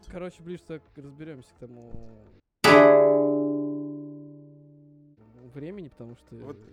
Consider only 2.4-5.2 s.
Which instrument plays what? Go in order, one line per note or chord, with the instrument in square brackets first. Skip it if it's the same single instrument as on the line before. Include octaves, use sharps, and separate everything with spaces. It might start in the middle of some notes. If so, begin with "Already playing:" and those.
[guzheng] D3 E4 G4 G#4 E5 F#5